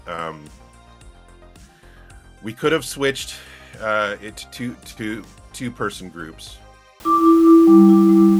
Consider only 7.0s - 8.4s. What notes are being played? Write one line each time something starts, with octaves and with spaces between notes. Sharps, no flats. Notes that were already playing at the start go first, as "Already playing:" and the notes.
E4 D6
E4
E4
G3
E4
G3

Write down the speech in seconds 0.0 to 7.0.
Um, we could have switched uh, it to two, two, two person groups.